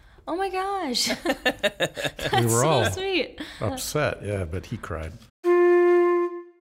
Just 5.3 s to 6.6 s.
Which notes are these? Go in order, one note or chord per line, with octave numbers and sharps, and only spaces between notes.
F4